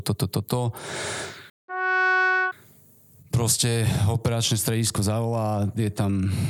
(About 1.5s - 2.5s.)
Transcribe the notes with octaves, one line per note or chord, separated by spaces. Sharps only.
F#4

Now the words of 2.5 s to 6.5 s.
Proste operačné stredisko zavolá, je tam